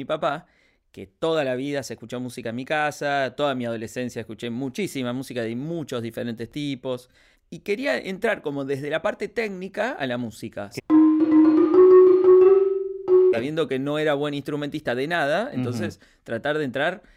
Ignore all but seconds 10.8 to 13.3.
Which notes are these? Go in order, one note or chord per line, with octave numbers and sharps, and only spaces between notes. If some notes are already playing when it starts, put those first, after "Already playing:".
D#4
E4
D#4
E4
F4
F#4
F#4
F4
F#4
G4
F#4